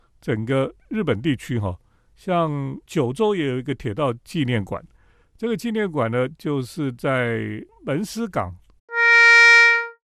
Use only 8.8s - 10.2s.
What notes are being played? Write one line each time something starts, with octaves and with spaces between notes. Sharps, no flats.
A#4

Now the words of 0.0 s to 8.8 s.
整个日本地区哈，像九州也有一个铁道纪念馆。这个纪念馆呢，就是在门司港